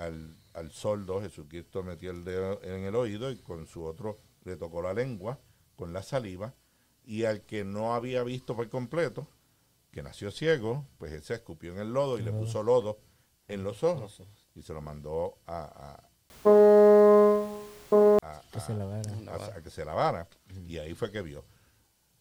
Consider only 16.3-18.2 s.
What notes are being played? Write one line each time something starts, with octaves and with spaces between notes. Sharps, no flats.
G#3
G#3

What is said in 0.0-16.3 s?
al, al sordo Jesucristo metió el dedo en el oído y con su otro le tocó la lengua con la saliva, y al que no había visto por completo, que nació ciego, pues él se escupió en el lodo y le puso lodo en los ojos y se lo mandó a,